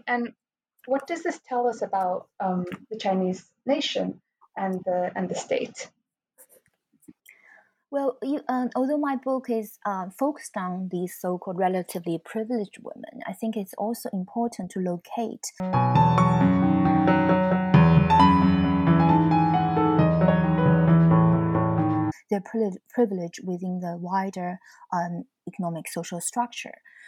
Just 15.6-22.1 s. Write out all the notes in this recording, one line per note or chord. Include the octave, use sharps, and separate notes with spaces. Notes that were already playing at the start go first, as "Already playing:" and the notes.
Already playing: F#3
B2 G#5
E2 A5
F#3 C#6
F#2
D#3
D#3
F#3
F#3
F#3
E2
E2
A5
F#2 B5
F#2
F#2
E3
G#5
G#2 A5
D#3 G#5
G#2 F#5
G#2 A4
E2 D#5
F#3
C#5
D#3
B4
E2
E3
A2
E3
A2
D#3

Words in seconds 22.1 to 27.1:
their privilege within the wider um, economic social structure.